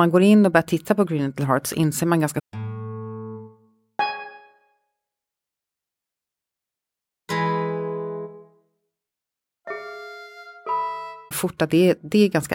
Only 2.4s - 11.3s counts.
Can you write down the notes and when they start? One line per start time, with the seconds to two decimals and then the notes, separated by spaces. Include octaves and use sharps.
2.53 A2
3.99 G#5
7.29 E3 G#3 B4
9.67 G#4 E5 F5
10.66 A4 E5 B5